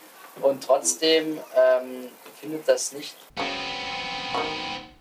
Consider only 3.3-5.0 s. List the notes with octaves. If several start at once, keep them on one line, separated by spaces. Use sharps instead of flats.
C#3 F#3 B3 C4
D#3 F#4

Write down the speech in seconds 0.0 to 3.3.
Und trotzdem ähm, findet das nicht